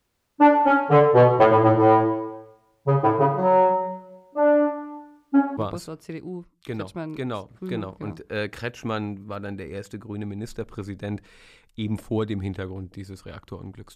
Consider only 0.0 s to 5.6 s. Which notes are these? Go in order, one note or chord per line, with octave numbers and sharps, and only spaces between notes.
D4
C#4
D3
B2
A2
A2
A2
A2
C#3
A2
C#3
F#3
D4
C#4